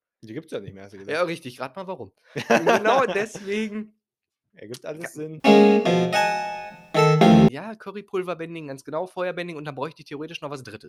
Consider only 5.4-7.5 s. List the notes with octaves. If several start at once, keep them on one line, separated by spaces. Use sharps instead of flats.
G#3 A#3 B3 C#4
B2 F3
D#5 F#5 G#5 A5
D#3 A4 A5
A1 D#2 F3 G4 F5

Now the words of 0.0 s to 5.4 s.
Die gibt's ja nicht mehr, hast du gesagt. Ja, richtig, rate mal warum. Genau deswegen Ergibt alles Sinn.